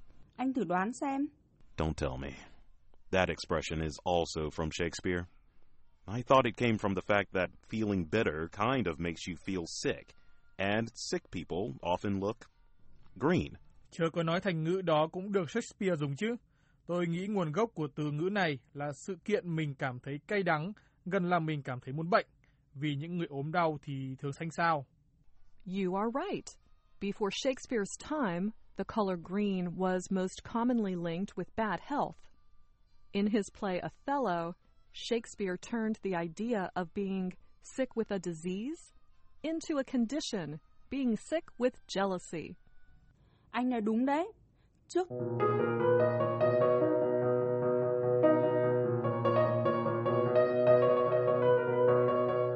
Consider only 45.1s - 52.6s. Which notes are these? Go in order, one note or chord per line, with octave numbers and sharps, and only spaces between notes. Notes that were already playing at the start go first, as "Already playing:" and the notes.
Already playing: B2
A#2
A#2 G#4
A#2 A#4
A#2 B4
A#2 D#5
A#2 C#5
B2 D#5
B2 C#5
B2 D#4
B2
B2
B2
B2
B2
B2
B2 D#4
B2
B2
A#2
A#2 C#5
A#2 C#5
D#5
A#2 C#5
A#2 C#5
A#2 C#5
B2 C#5
B2
D#5
B2
B2 D#5
C#5
B2
C#5
B2
D#5
B2 C#5
B4
B2
A#4
B2
B4
B2 C#5
B2 C#5
B2 C#5